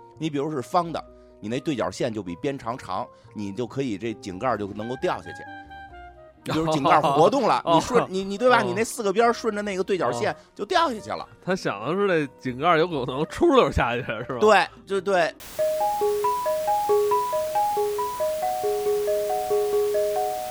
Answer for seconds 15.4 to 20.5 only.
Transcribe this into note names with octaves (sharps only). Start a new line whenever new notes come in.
D#5
G#5
G#4
B5
D#5
G#5
G#4
B5
D#5
G#5
G#4
B5
D#5
F#5
G#4
G#4
D#5
F#5
G#4
G#4
D#5
F#5